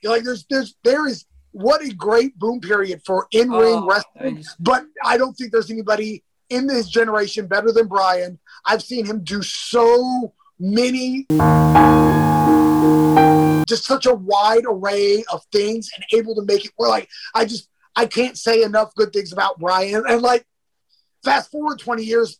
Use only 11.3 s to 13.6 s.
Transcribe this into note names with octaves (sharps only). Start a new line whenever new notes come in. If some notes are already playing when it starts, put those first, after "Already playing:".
Already playing: D#3
D#2
D#2 G#5
D#2
D#3
D#3
D#3 G5